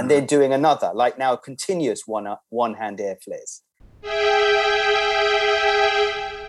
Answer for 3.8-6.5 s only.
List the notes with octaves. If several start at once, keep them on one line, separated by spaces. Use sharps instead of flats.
G#4 E5 G5